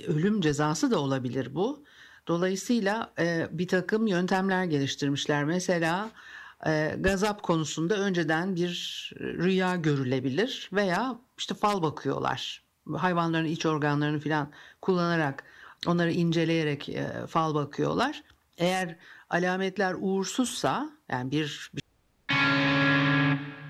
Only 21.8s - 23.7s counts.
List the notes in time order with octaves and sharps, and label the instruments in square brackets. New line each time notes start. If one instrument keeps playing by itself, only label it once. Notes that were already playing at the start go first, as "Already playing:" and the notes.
[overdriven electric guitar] D3 C#4